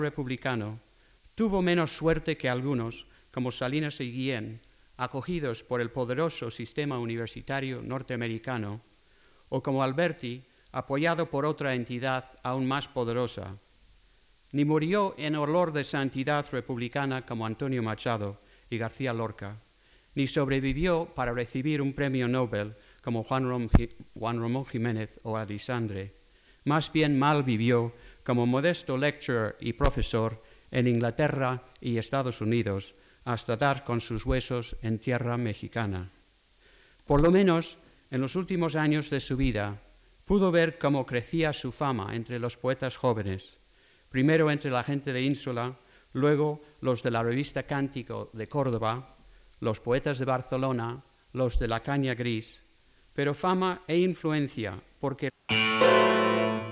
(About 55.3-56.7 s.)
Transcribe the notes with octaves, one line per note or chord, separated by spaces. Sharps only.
A2
F#3 G3 A3 F4 B4 C5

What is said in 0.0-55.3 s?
republicano, tuvo menos suerte que algunos, como Salinas y Guillén, acogidos por el poderoso sistema universitario norteamericano, o como Alberti, apoyado por otra entidad aún más poderosa. Ni murió en olor de santidad republicana como Antonio Machado y García Lorca, ni sobrevivió para recibir un premio Nobel como Juan, Ramón Jiménez o Alisandre. Más bien mal vivió como modesto lecturer y profesor en Inglaterra y Estados Unidos, hasta dar con sus huesos en tierra mexicana. Por lo menos en los últimos años de su vida pudo ver cómo crecía su fama entre los poetas jóvenes, primero entre la gente de Ínsula, luego los de la revista Cántico de Córdoba, los poetas de Barcelona, los de la Caña Gris, pero fama e influencia porque